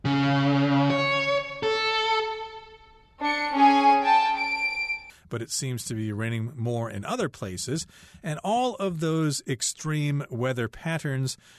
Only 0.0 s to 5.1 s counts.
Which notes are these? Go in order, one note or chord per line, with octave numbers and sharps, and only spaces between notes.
C#3
C#5
A4
D4 C#7
C#4 G#4 G#5
G5 A5
D7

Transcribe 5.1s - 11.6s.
but it seems to be raining more in other places. And all of those extreme weather patterns